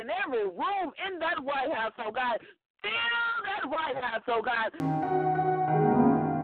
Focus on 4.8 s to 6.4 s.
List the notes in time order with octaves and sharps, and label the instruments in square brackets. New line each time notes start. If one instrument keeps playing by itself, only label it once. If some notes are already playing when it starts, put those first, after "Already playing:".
Already playing: [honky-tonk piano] D#3 [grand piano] C#4
[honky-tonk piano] F#4
F#4
D#3
[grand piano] G#3
A#3
B3
[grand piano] C#4 [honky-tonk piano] F4